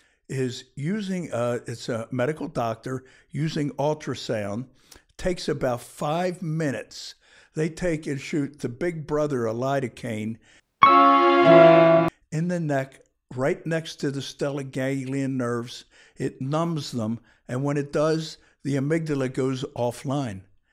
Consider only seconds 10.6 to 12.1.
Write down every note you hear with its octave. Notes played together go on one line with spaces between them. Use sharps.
C#4 F4 F5 C#6 E6
E3 E5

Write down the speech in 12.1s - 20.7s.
in the neck, right next to the stellate ganglion nerves. It numbs them, and when it does, the amygdala goes offline.